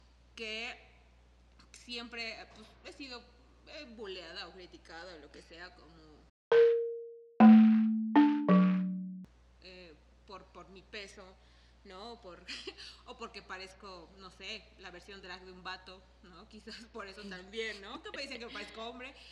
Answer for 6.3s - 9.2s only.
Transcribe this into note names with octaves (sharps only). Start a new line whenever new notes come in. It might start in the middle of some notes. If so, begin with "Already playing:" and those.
A#4
A3
D4
F#3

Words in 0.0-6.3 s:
que siempre pues, he sido eh, buleada o criticada o lo que sea como